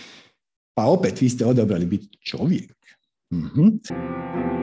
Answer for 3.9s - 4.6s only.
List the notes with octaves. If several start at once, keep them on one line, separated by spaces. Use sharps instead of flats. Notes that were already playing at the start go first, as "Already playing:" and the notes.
Already playing: E2 C3 F3
E2 C3 F3